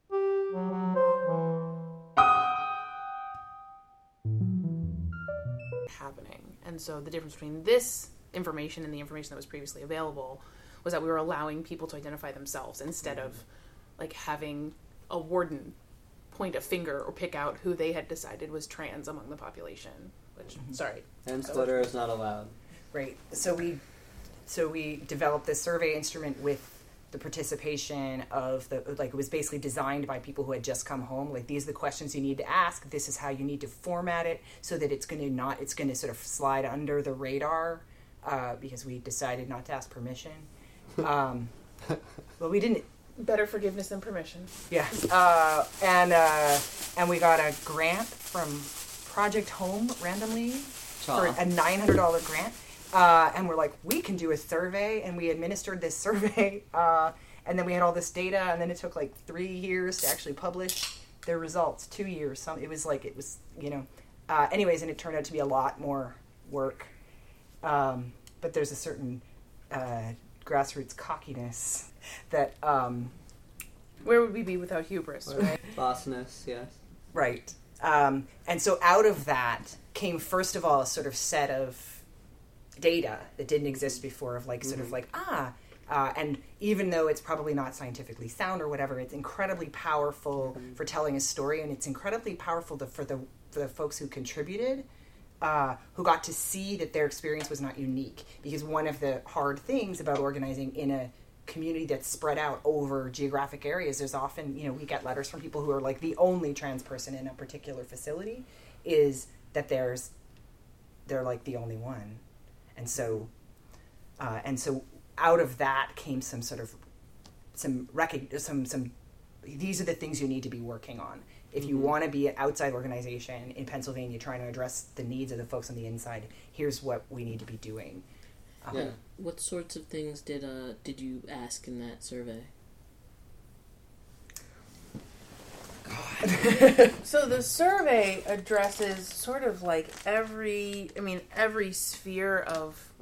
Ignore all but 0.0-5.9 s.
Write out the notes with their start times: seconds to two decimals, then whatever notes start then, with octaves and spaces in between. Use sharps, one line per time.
0.12 G4
0.52 F#3
0.71 F#3
0.96 C5
1.25 E3
2.17 F#5 G5 D#6
4.25 A2
4.41 F#3
4.64 E3
4.83 F2
4.94 E2
5.12 F6
5.28 D5
5.45 B2
5.59 E7
5.72 B4